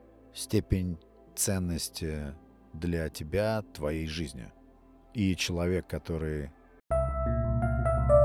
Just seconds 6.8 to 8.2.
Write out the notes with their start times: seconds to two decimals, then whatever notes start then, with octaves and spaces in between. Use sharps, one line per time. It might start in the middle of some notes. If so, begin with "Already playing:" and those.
6.91 C2 E5
7.09 C2
7.26 A#2
7.44 C2
7.62 A#2 F5
7.79 A#2
7.85 E5
7.98 C2
8.09 D5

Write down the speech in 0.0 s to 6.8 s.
степень ценности для тебя, твоей жизни– и человек, который